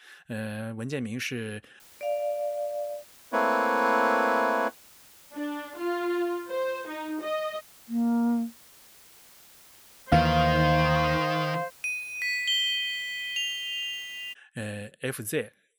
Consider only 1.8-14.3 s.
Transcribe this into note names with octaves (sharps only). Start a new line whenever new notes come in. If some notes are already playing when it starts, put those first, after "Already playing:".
D5 F5
A3 A#3 C4 E4 B4 C#5
D4
F4
C5
D#4
D#5
A#3
D#2 D#3 E3 C5 F5
D#7
B6
G7
F7